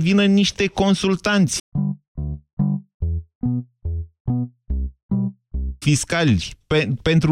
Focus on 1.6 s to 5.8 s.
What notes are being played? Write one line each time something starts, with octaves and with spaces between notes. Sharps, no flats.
D3 G3
D2
D3 G3
E2
B2 B3
E2
B2 B3
C2
B2 G3
C2